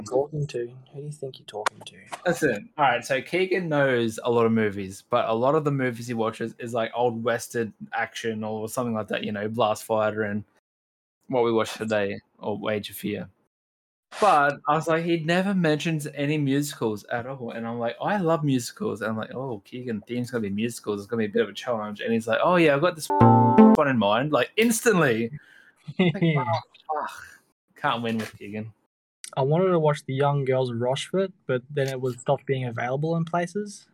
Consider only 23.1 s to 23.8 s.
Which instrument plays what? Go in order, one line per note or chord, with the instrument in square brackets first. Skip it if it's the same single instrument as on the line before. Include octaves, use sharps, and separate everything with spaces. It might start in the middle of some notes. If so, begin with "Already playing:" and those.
Already playing: [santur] D4 G4
[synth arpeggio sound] A#2 [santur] C4
[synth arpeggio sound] A3 [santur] C4